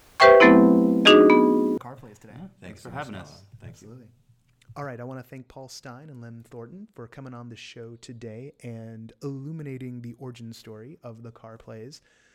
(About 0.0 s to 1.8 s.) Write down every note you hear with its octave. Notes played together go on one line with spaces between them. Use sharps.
G4 B4 C5 E5 G5 C#6
F#3 A3 B3 C4 E4
D4 D#4 F#4 G#4 D#5
B3